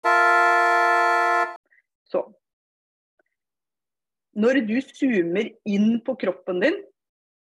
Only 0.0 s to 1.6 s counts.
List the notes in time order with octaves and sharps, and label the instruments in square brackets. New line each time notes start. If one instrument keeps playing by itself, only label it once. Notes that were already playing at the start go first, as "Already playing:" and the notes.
[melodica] F4 A#4 E5 A5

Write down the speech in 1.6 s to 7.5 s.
Så. Når du zoomer inn på kroppen din